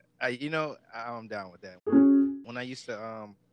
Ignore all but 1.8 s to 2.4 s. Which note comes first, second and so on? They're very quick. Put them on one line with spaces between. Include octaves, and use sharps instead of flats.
G#4 F#4 C#4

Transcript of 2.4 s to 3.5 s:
When I used to, um,